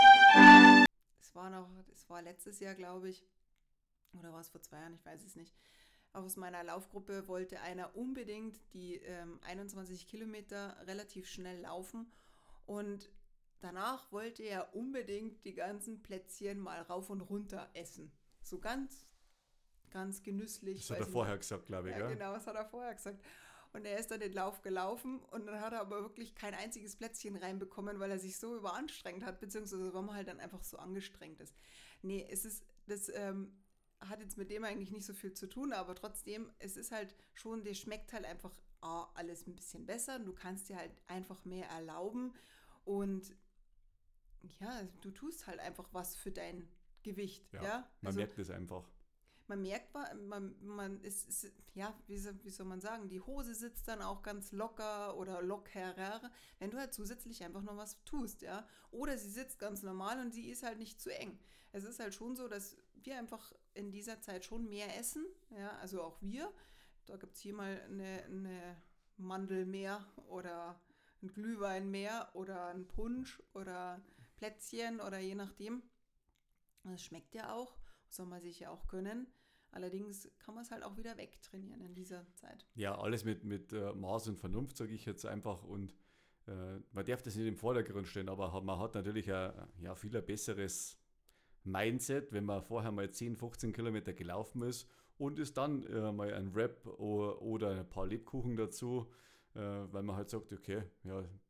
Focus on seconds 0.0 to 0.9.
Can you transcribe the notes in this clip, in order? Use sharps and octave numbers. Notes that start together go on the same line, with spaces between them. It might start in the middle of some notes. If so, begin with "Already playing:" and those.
Already playing: G5
G3 B3 D4 A5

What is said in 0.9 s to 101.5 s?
es war noch, es war letztes Jahr, glaube ich, oder war es vor zwei Jahren, ich weiß es nicht. Aus meiner Laufgruppe wollte einer unbedingt die ähm, 21 Kilometer relativ schnell laufen und danach wollte er unbedingt die ganzen Plätzchen mal rauf und runter essen. So ganz, ganz genüsslich. Das hat er vorher gesagt, glaube ich. Ja, ja, genau, das hat er vorher gesagt. Und er ist dann den Lauf gelaufen und dann hat er aber wirklich kein einziges Plätzchen reinbekommen, weil er sich so überanstrengt hat, beziehungsweise weil man halt dann einfach so angestrengt ist. Nee, es ist, das ähm, hat jetzt mit dem eigentlich nicht so viel zu tun, aber trotzdem, es ist halt schon, dir schmeckt halt einfach oh, alles ein bisschen besser. Du kannst dir halt einfach mehr erlauben und ja, du tust halt einfach was für dein Gewicht. Ja, ja? man also, merkt es einfach man merkt, man, man ist, ist ja, wie, wie soll man sagen, die Hose sitzt dann auch ganz locker oder lockerer, wenn du halt zusätzlich einfach noch was tust, ja. Oder sie sitzt ganz normal und sie ist halt nicht zu eng. Es ist halt schon so, dass wir einfach in dieser Zeit schon mehr essen, ja, also auch wir. Da gibt es hier mal eine, eine Mandel mehr oder ein Glühwein mehr oder ein Punsch oder Plätzchen oder je nachdem. Das schmeckt ja auch soll man sich ja auch gönnen. Allerdings kann man es halt auch wieder wegtrainieren in dieser Zeit. Ja, alles mit, mit äh, Maß und Vernunft, sage ich jetzt einfach. Und äh, man darf das nicht im Vordergrund stellen, aber man hat natürlich ein ja, viel ein besseres Mindset, wenn man vorher mal 10, 15 Kilometer gelaufen ist und ist dann äh, mal ein oder, oder ein paar Lebkuchen dazu, äh, weil man halt sagt, okay, ja,